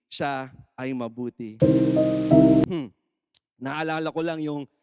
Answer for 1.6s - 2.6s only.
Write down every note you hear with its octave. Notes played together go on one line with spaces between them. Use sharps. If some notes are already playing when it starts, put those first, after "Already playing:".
C2 C3 D#3 C5
D#5
C2 C3 D#3 E5